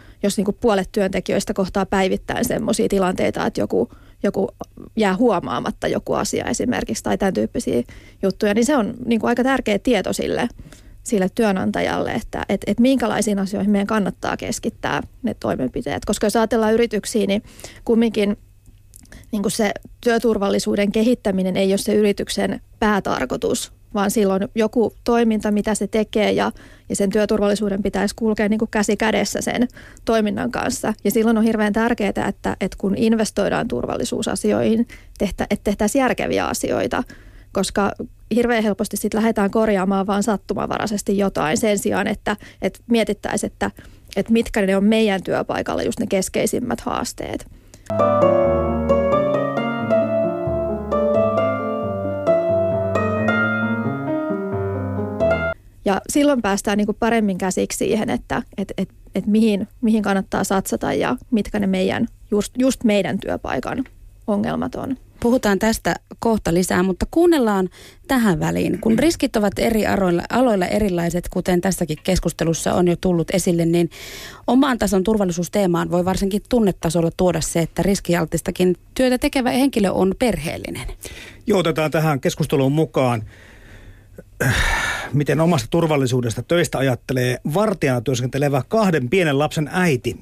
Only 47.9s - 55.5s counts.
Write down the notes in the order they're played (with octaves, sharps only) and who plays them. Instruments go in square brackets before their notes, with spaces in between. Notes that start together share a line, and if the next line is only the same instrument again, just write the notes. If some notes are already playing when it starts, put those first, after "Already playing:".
Already playing: [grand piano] G#2 [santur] E5
[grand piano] B3 [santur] D5
[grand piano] F3 [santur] C#5
[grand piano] D#2
A#3
[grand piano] G3 [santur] C#5
[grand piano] C#3 [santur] D5
[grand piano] C#3 [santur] D#5
[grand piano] A#3 [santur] F5
[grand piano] A2
[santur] E5
[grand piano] D4
F3
D2
G#3
[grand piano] A3 [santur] D5
[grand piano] G#2 [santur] E5
[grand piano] C4 [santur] F5
[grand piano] A3
G2
D4
[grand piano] F3 [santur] E5
[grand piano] G2
G2
[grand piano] A3 [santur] D#5
[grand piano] A2
[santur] F5
[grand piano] A2
A#3
C#3
D#4
G3
G2
C4
G#3
[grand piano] E2 [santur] E5
[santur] F5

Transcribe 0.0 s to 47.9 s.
jos niin puolet työntekijöistä kohtaa päivittäin semmoisia tilanteita, että joku, joku jää huomaamatta joku asia esimerkiksi tai tämän tyyppisiä juttuja, niin se on niin aika tärkeä tieto sille, sille työnantajalle, että et, et minkälaisiin asioihin meidän kannattaa keskittää ne toimenpiteet. Koska jos ajatellaan yrityksiä, niin kumminkin niin kuin se työturvallisuuden kehittäminen ei ole se yrityksen päätarkoitus, vaan silloin joku toiminta, mitä se tekee ja, ja sen työturvallisuuden pitäisi kulkea niin kuin käsi kädessä sen toiminnan kanssa. Ja silloin on hirveän tärkeää, että, että kun investoidaan turvallisuusasioihin, tehtä, että tehtäisiin järkeviä asioita, koska hirveän helposti sitten lähdetään korjaamaan vaan sattumavaraisesti jotain sen sijaan, että, että mietittäisiin, että, että mitkä ne on meidän työpaikalla just ne keskeisimmät haasteet.